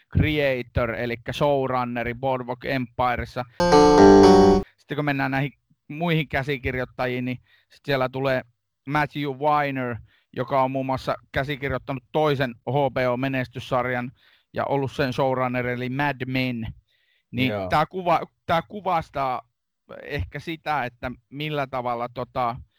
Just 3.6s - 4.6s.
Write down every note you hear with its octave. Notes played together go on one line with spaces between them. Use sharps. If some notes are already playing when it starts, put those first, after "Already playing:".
Already playing: F3
D3
G2
F#3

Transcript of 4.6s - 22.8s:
Sitten kun mennään näihin muihin käsikirjoittajiin, niin sitten siellä tulee Matthew Weiner, joka on muun muassa käsikirjoittanut toisen HBO-menestyssarjan ja ollut sen showrunner eli Mad Men, niin tämä, kuva, tämä kuvastaa ehkä sitä, että millä tavalla, tota,